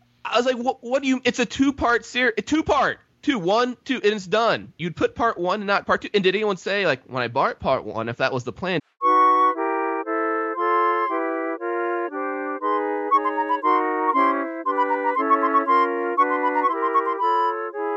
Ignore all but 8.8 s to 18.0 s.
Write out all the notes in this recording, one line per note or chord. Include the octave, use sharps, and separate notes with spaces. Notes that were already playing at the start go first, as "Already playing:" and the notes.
D#4 F#4 B4 C#6
E4 G4 A#4
E4 A4 C5
F4 A4 C#5 C6
E4 G4 B4
F4 A#4 C#5
D4 G4 C5
D#4 G#4 B4 C6
D#4 G#4 C#5 C#6
C6
A#5
B5
D#4 F#4 A#4 C6
C#6
C#4 E4 G4 C5 C6
D4 G4 B4 C6
B5
A#5
A#5
C#4 E4 A4 C#5 C6
C#6
C6
C#6
C#4 F4 A#4 C6
D4 F#4 B4 C#6
C6
B5
A#5
C#6
E4 G4 A#4 C6
C6
C#6
C6
F4 A4 C#5 B5
E4 G#4 C#5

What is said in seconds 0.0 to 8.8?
I was like, what, what do you? It's a two part series, two part, two, one, two, and it's done. You'd put part one and not part two. And did anyone say like when I bought part one, if that was the plan,